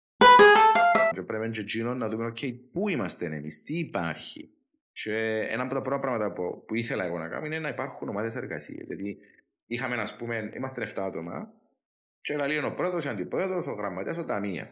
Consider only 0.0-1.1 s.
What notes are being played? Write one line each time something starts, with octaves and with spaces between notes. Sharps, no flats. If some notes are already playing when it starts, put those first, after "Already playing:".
B4
G#4
A4
F5
E5